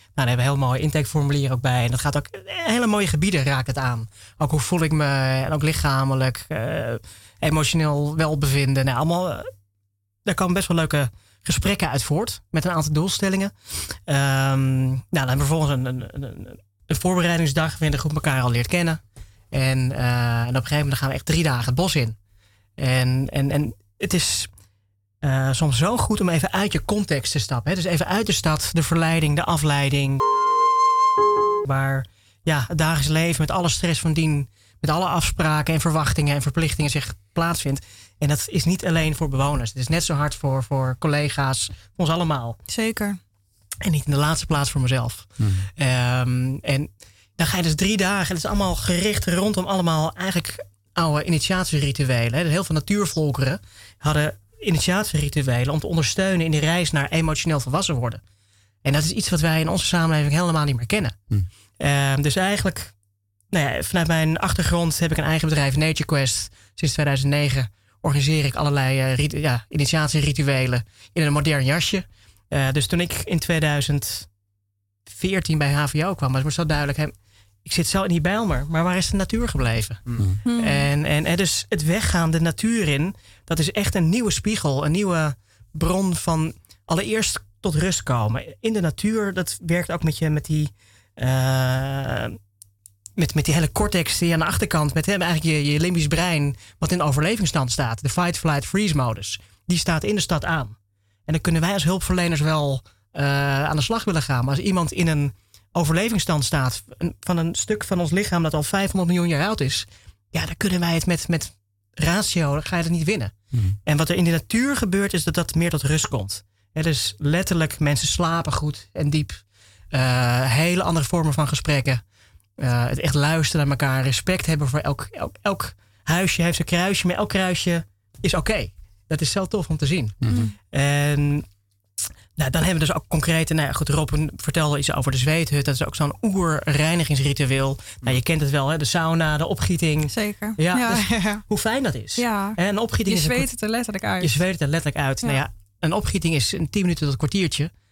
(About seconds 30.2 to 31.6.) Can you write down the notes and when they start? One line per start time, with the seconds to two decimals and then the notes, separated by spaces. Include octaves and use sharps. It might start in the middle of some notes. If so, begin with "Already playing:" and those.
Already playing: G#4 A#4 C6
31.18 G#4
31.36 G#4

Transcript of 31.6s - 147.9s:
Waar ja, het dagelijks leven met alle stress van dien, met alle afspraken en verwachtingen en verplichtingen zich plaatsvindt. En dat is niet alleen voor bewoners. Het is net zo hard voor, voor collega's, voor ons allemaal. Zeker. En niet in de laatste plaats voor mezelf. Ehm, en dan ga je dus drie dagen. Het is allemaal gericht rondom allemaal eigenlijk oude initiatierituelen. hè. Heel veel natuurvolkeren hadden initiatierituelen om te ondersteunen in die reis naar emotioneel volwassen worden. En dat is iets wat wij in onze samenleving helemaal niet meer kennen. Ehm, dus eigenlijk, nou ja, vanuit mijn achtergrond heb ik een eigen bedrijf, Nature Quest. Sinds 2009 organiseer ik allerlei eh, rit- ja, initiatierituelen in een modern jasje. Eh, dus toen ik in 2014 bij HVO kwam, was het zo duidelijk. Hè, ik zit zo in die Bijlmer, maar waar is de natuur gebleven? En, en, en dus het weggaan de natuur in, dat is echt een nieuwe spiegel, een nieuwe bron van allereerst tot rust komen. In de natuur, dat werkt ook met je, met die. eh, met, met die hele cortex die aan de achterkant, met hè, eigenlijk je, je limbisch brein, wat in overlevingsstand staat. De fight, flight, freeze modus. Die staat in de stad aan. En dan kunnen wij als hulpverleners wel eh, aan de slag willen gaan. Maar als iemand in een overlevingsstand staat van een stuk van ons lichaam dat al 500 miljoen jaar oud is, ja, dan kunnen wij het met, met ratio, dan ga je het niet winnen. En wat er in de natuur gebeurt, is dat dat meer tot rust komt. Het is letterlijk, mensen slapen goed en diep. Eh, hele andere vormen van gesprekken. Eh, het echt luisteren naar elkaar, respect hebben voor elk, elk, elk huisje heeft een kruisje, maar elk kruisje is oké. Dat is zo tof om te zien. En nou, dan hebben we dus ook concrete, nou ja, goed, Rob vertelde iets over de zweethut. Dat is ook zo'n oer-reinigingsritueel. Nou, je kent het wel, hè? de sauna, de opgieting. Zeker. Ja, Ja, dus ja. hoe fijn dat is. Ja. En een opgieting Je is een zweet het er letterlijk uit. je zweet het er letterlijk uit. Ja. Nou ja, een opgieting is een 10 minuten tot een kwartiertje.